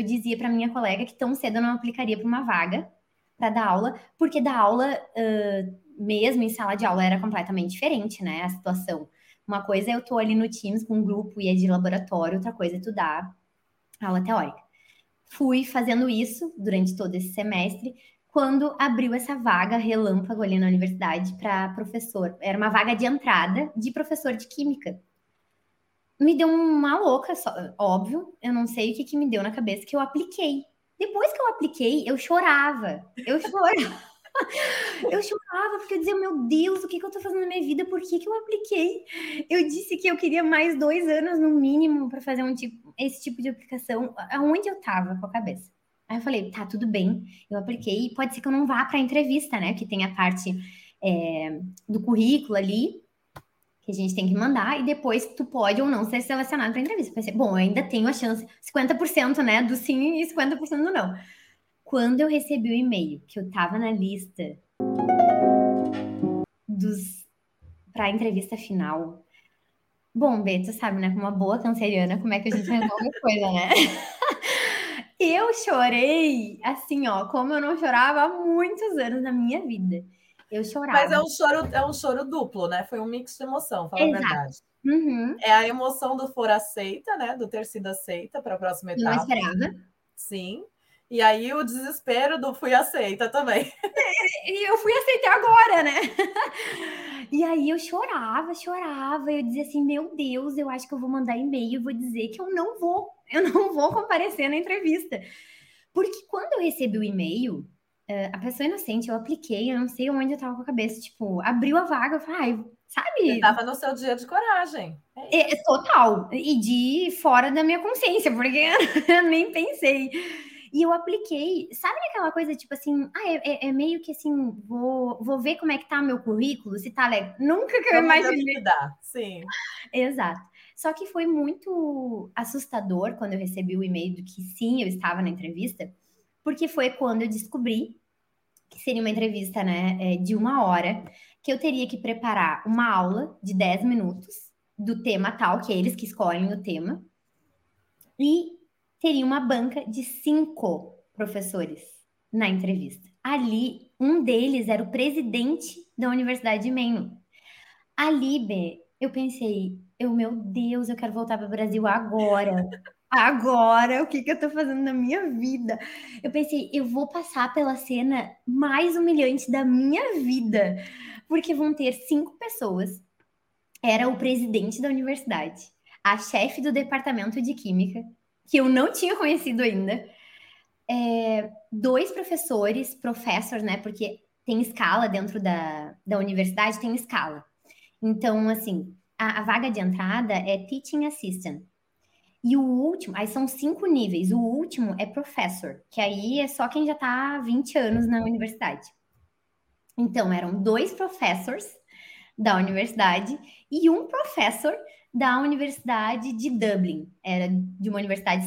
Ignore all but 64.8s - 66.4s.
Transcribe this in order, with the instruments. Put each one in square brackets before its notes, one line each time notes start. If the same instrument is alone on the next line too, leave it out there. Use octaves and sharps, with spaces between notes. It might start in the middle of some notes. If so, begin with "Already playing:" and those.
Already playing: [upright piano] A#2 G#3 C4 F#4
[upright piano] A#2 [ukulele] G#5
[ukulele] F#5
F5
D#5 F#5
[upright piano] G#3 C4 F#4
G#2
D#3 F#3